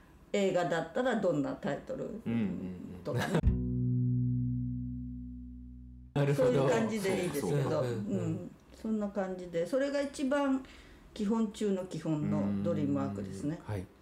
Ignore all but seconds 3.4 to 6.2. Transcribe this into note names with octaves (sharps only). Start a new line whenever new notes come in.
B1 B2